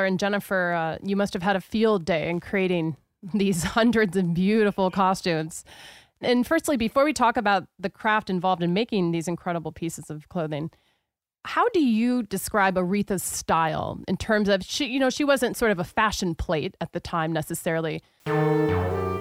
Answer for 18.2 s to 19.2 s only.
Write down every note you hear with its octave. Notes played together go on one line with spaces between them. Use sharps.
D#3 A4
F#2
G4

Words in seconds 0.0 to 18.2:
And Jennifer, uh, you must have had a field day in creating these hundreds of beautiful costumes. And firstly, before we talk about the craft involved in making these incredible pieces of clothing, how do you describe Aretha's style in terms of she, you know, she wasn't sort of a fashion plate at the time necessarily,